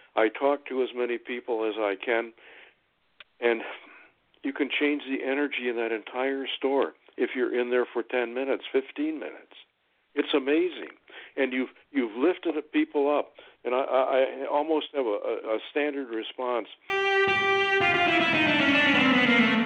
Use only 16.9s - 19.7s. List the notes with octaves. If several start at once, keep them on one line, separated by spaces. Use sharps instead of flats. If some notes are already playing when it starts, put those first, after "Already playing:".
Already playing: G4
G4
F4
F4
E4
E4
D#4
D4
C#4
D4
C#4
B3
C4
B3
A#3
A3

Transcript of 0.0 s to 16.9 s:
I talk to as many people as I can. And you can change the energy in that entire store if you're in there for 10 minutes, 15 minutes. It's amazing. And you've you've lifted people up. And I, I almost have a, a standard response.